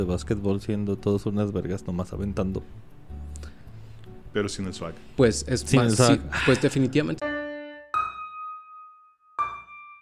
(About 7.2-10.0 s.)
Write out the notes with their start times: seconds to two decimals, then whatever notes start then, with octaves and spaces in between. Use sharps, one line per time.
7.22 D4
7.94 D#6
9.39 D6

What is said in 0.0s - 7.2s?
de básquetbol siendo todos unas vergas nomás aventando. Pero sin el swag. Pues es Sin más, el sí, pues definitivamente